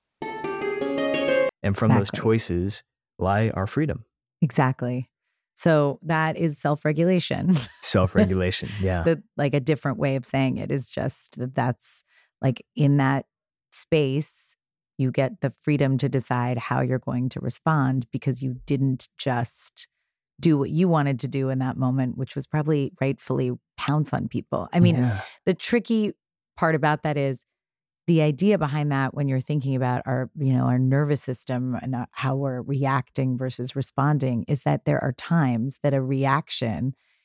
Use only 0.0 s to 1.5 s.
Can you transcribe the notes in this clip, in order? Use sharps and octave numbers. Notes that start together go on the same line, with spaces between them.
A4
G4
G#4
C#4
D#5
C#5
C5